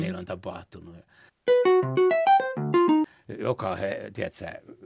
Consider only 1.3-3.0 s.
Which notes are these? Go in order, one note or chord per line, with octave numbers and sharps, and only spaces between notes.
B4
F#4
C3
F#4
E5
G5
C5
D2
F4
D#4